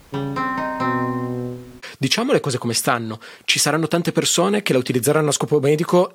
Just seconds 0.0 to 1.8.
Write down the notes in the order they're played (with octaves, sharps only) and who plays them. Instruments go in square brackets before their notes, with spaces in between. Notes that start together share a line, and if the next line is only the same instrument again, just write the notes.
[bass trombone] C#3 [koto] G3
[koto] C4
D#4
[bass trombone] B2 [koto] C4